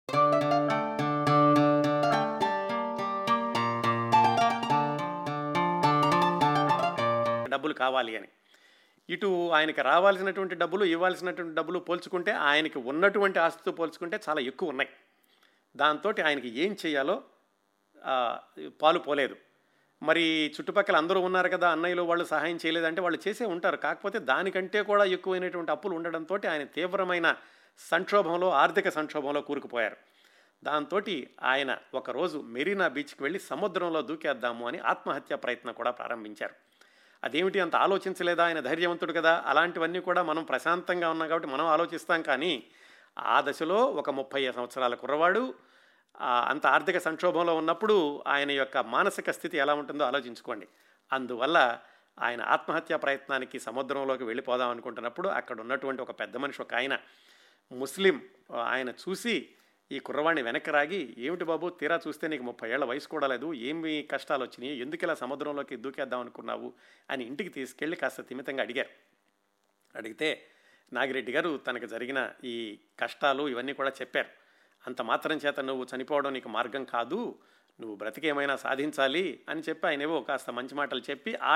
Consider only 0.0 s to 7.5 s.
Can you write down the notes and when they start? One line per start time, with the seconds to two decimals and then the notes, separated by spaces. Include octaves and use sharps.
0.09 C5
0.13 D3 D5
0.32 E5
0.41 D3
0.51 F5
0.70 A3 G5
0.99 D3
1.27 D3
1.56 D3
1.84 D3
2.03 F5
2.12 A3 G5
2.41 G3 A5
2.69 A#3
2.98 G3
3.27 A#3
3.55 A#2 A#5
3.84 A#2
4.12 A#3 A5
4.24 G5
4.37 A#3 F5
4.50 G5
4.63 A#5
4.70 D3 A5
4.99 F3
5.26 D3
5.55 F3
5.83 D3 A5
6.03 A#5
6.12 F3
6.22 A5
6.41 D3 A5
6.55 G5
6.69 F3 A5
6.79 E5
6.83 F5
6.98 A#2 D5
7.26 A#2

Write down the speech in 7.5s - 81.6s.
డబ్బులు కావాలి అని. ఇటు ఆయనకి రావాల్సినటువంటి డబ్బులు ఇవ్వాల్సినటువంటి డబ్బులు పోల్చుకుంటే ఆయనకి ఉన్నటువంటి ఆస్తితో పోల్చుకుంటే చాలా ఎక్కువ ఉన్నాయి. దాంతో ఆయనకి ఏం చేయాలో పాలు పోలేదు. మరి చుట్టుపక్కల అందరూ ఉన్నారు కదా అన్నయ్యలు వాళ్ళు సహాయం చేయలేదంటే వాళ్ళు చేసే ఉంటారు. కాకపోతే దానికంటే కూడా ఎక్కువైనటువంటి అప్పులు ఉండడంతో ఆయన తీవ్రమైన సంక్షోభంలో ఆర్థిక సంక్షోభంలో కూరుకుపోయారు. దాంతో ఆయన ఒకరోజు మెరీనా బీచ్కి వెళ్ళి సముద్రంలో దూకేద్దాము అని ఆత్మహత్య ప్రయత్నం కూడా ప్రారంభించారు. అదేమిటి అంత ఆలోచించలేదా? ఆయన ధైర్యవంతుడు కదా. అలాంటివన్నీ కూడా మనం ప్రశాంతంగా ఉన్నాం కాబట్టి మనం ఆలోచిస్తాం కానీ ఆ దశలో ఒక ముప్పై సంవత్సరాల కుర్రవాడు అంత ఆర్థిక సంక్షోభంలో ఉన్నప్పుడు ఆయన యొక్క మానసిక స్థితి ఎలా ఉంటుందో ఆలోచించుకోండి. అందువల్ల ఆయన ఆత్మహత్య ప్రయత్నానికి సముద్రంలోకి వెళ్ళిపోదాం అనుకుంటున్నప్పుడు అక్కడ ఉన్నటువంటి ఒక పెద్ద మనిషి ఒక ఆయన ముస్లిం ఆయన చూసి ఈ కుర్రవాణ్ణి వెనక్కి రాగి ఏమిటి బాబు తీరా చూస్తే నీకు ముప్పై ఏళ్ళ వయసు కూడా లేదు ఏమి కష్టాలు వచ్చినాయి ఎందుకు ఇలా సముద్రంలోకి దూకేద్దాం అనుకున్నావు? అని ఇంటికి తీసుకెళ్ళి కాస్త తిమితంగా అడిగారు. అడిగితే నాగిరెడ్డి గారు తనకు జరిగిన ఈ కష్టాలు ఇవన్నీ కూడా చెప్పారు. అంత మాత్రం చేత నువ్వు చనిపోవడం నీకు మార్గం కాదు నువ్వు బ్రతికేమైనా సాధించాలి అని చెప్పి ఆయనేవో కాస్త మంచి మాటలు చెప్పి ఆ